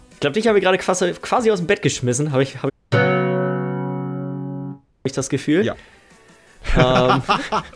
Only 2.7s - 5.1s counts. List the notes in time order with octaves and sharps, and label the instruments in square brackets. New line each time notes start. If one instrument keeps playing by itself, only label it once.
[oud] C#3 F#3 B3